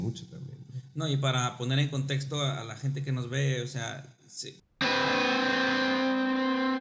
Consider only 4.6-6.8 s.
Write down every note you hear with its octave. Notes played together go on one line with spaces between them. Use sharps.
C4 B4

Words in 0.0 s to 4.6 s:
mucho también. ¿no? No, y para poner en contexto a, la gente que nos ve, o sea, se-